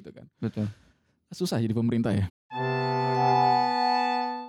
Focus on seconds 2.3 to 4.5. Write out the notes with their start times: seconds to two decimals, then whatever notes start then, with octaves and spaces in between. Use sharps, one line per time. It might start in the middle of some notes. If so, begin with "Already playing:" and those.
2.53 C3 B3 A5
3.15 F#5 G#5 B5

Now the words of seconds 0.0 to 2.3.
gitu kan. betul. Susah jadi pemerintah ya.